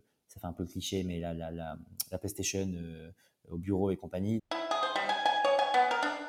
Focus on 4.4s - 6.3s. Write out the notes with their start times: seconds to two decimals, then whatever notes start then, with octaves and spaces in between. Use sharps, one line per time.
4.51 E4
4.71 G#4
4.83 C5
4.96 G3
5.09 G#5
5.25 G#5
5.45 C#5
5.59 G#5
5.74 B3
5.91 A#4
6.03 D4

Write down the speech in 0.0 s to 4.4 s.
ça fait un peu cliché, mais la PlayStation au bureau et compagnie.